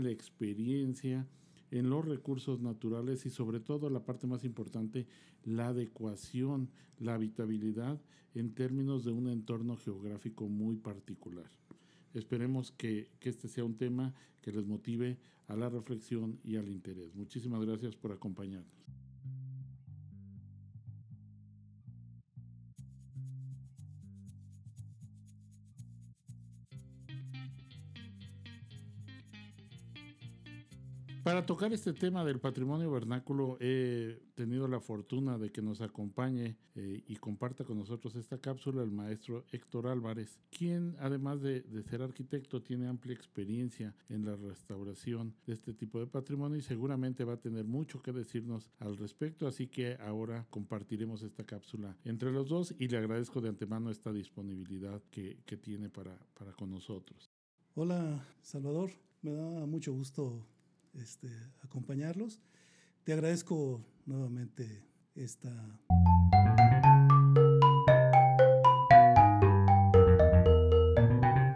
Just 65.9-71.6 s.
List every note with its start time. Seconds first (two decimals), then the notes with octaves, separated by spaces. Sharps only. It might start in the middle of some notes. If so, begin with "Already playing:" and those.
Already playing: F2 F#5
66.06 A5
66.32 G2 F#5
66.45 A2
66.58 A#2 F#5
66.71 C3
66.83 C#3 A5
67.10 D6
67.36 A#4
67.62 B5
67.87 C3 D#5
68.13 G5
68.39 C5
68.65 B5
68.90 B2 F5
69.16 G#2 G#5
69.42 G2 G4
69.68 G5
69.94 F#2 A#4
70.07 F2
70.19 E2 D#5
70.32 F2
70.46 E2 A#4
70.72 A#4
70.97 A#2 D5
71.10 B2
71.22 B2 G5
71.36 C3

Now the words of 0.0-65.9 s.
la experiencia, en los recursos naturales y sobre todo la parte más importante, la adecuación, la habitabilidad en términos de un entorno geográfico muy particular. Esperemos que, que, este sea un tema que les motive a la reflexión y al interés. Muchísimas gracias por acompañarnos. Para tocar este tema del patrimonio vernáculo, he tenido la fortuna de que nos acompañe eh, y comparta con nosotros esta cápsula el maestro Héctor Álvarez, quien además de, ser arquitecto tiene amplia experiencia en la restauración de este tipo de patrimonio y seguramente va a tener mucho que decirnos al respecto, así que ahora compartiremos esta cápsula entre los dos y le agradezco de antemano esta disponibilidad que, que tiene para, para con nosotros. Hola Salvador, me da mucho gusto este, acompañarlos. Te agradezco nuevamente esta